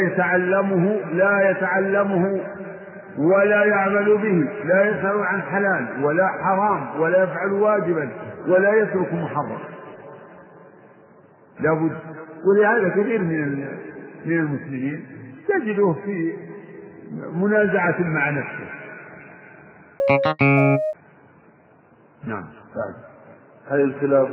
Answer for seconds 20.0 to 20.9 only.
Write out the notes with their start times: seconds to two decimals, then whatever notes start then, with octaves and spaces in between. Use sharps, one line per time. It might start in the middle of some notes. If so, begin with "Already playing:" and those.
Already playing: C#5
20.10 C#3
20.25 D#3
20.41 C#3
20.56 E5
20.60 D#5